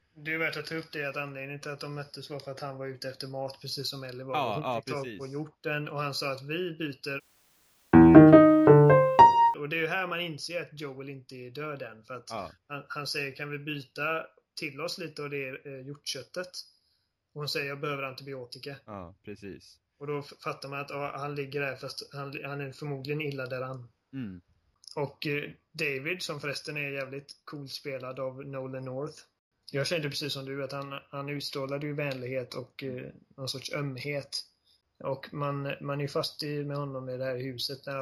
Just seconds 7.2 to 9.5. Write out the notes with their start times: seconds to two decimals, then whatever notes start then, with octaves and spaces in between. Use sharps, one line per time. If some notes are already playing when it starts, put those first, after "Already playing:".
7.93 E2
8.15 D#3
8.33 D#4
8.67 D3
8.90 C5
9.19 A#5